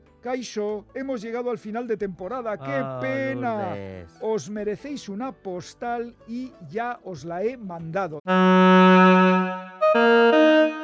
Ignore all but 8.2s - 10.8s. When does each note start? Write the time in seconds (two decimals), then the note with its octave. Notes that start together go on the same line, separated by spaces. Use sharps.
8.28 F#3
9.82 D#5
9.95 A#3
10.32 D#4